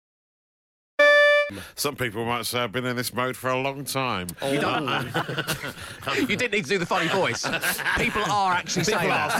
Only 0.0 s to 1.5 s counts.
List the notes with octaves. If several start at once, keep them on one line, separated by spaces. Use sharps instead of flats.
D5